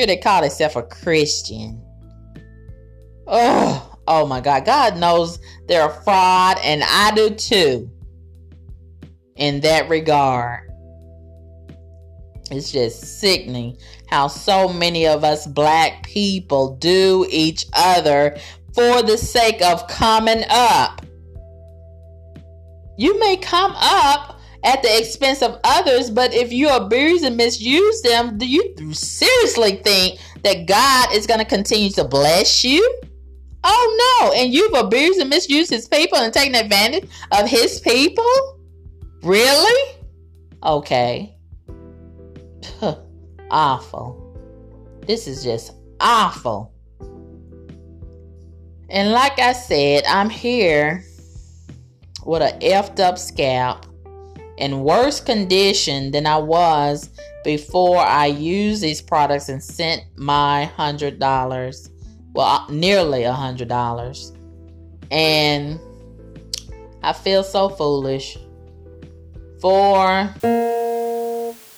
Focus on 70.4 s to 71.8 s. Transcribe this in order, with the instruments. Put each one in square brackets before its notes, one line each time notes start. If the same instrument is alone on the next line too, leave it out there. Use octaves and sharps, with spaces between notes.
[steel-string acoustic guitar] A#3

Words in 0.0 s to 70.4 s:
they call themselves a Christian. Oh, oh my God. God knows they're a fraud, and I do too. In that regard, it's just sickening how so many of us black people do each other for the sake of coming up. You may come up at the expense of others, but if you abuse and misuse them, do you seriously think that God is going to continue to bless you? Oh no, and you've abused and misused his people and taken advantage of his people? Really? Okay. awful. This is just awful. And like I said, I'm here with a effed up scalp in worse condition than I was before I used these products and sent my hundred dollars. Well, nearly a hundred dollars. And I feel so foolish for